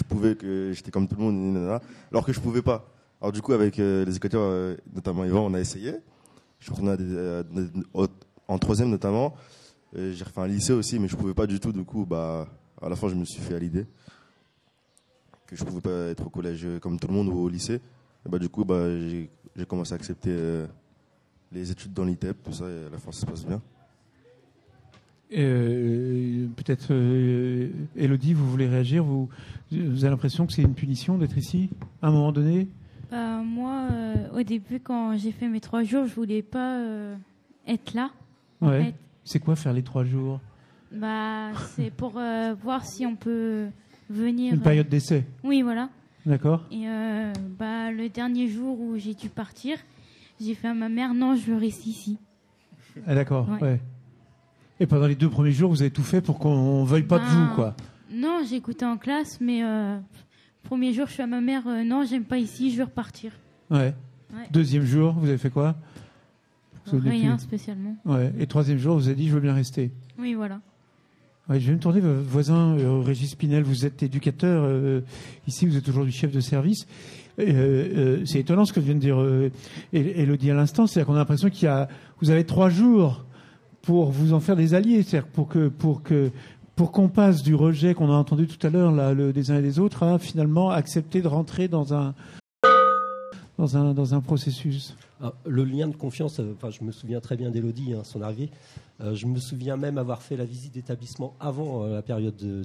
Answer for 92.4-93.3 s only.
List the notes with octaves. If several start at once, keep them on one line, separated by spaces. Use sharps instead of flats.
C5 D#6